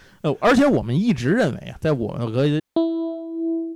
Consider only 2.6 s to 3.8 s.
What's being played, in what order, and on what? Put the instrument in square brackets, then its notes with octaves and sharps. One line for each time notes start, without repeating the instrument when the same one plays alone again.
[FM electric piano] E4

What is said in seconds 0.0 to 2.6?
呃，而且我们一直认为啊，在我和